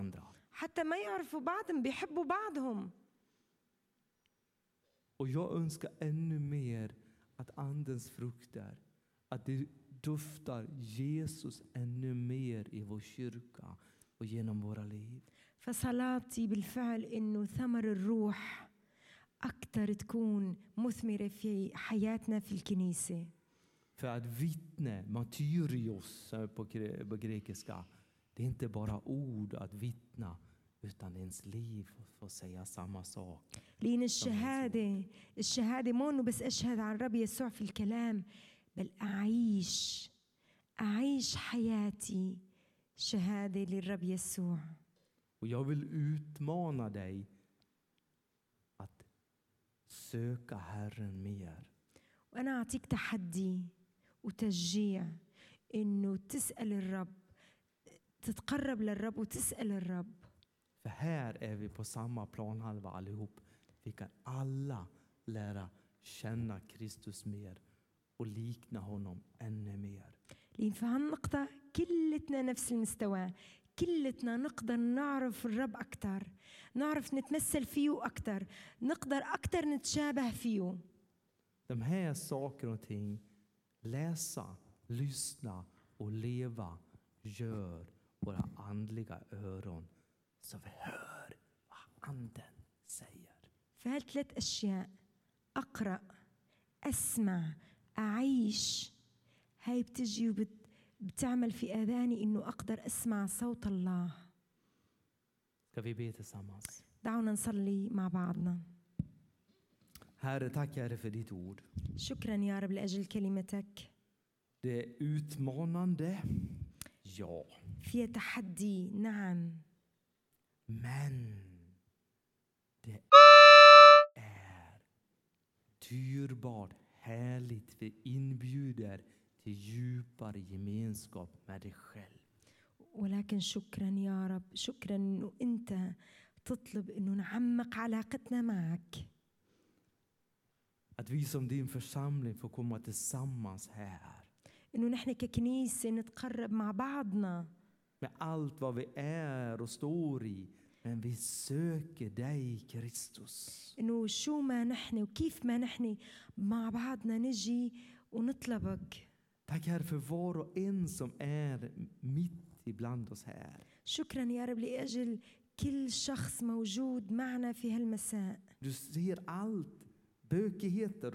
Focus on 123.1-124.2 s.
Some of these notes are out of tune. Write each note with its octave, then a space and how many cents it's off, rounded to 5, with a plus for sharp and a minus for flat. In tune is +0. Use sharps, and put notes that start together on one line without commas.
D5 +0 E6 +5